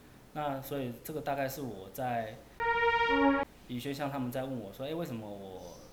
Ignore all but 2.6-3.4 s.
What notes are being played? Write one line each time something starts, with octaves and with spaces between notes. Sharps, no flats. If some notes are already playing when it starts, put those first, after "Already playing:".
Already playing: A#4
C#4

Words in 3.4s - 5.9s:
李学像他们在问我说，诶，为什么我